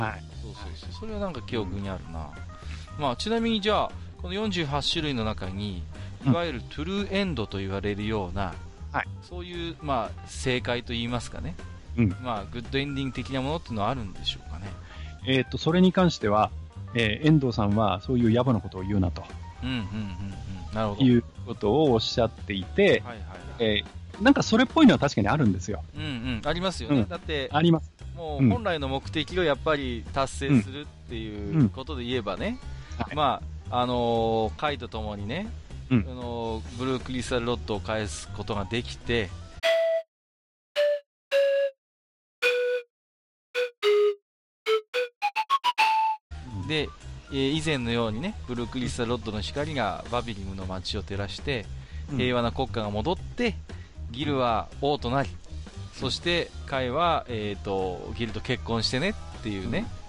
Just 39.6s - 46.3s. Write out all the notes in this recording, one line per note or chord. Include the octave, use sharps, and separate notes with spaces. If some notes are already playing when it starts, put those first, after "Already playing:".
E5
D5
C#5
B4
B4
G#4
A4
B4
G#5
A5
C#6
B5
A5